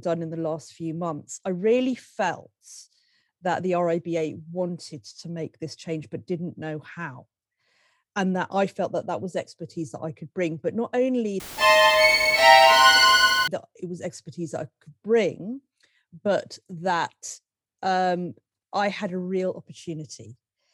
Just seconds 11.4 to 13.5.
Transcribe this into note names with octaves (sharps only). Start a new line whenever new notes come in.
D#5 A5 C6
C#7
E5 G5 A#5
C6 F#6